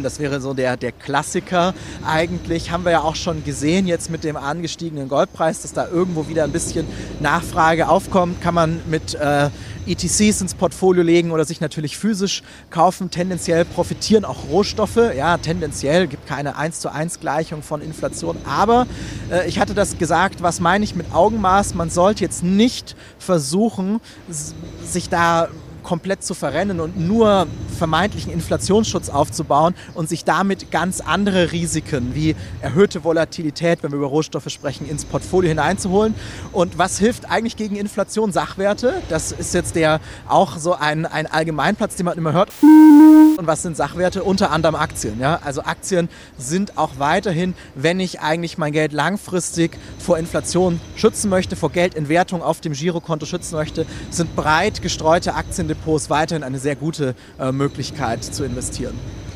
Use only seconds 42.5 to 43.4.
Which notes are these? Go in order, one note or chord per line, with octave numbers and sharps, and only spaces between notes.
D4
D#4
D4
D#4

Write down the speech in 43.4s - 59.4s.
Und was sind Sachwerte? Unter anderem Aktien. Ja? Also Aktien sind auch weiterhin, wenn ich eigentlich mein Geld langfristig vor Inflation schützen möchte, vor Geldentwertung auf dem Girokonto schützen möchte, sind breit gestreute Aktiendepots weiterhin eine sehr gute äh, Möglichkeit zu investieren.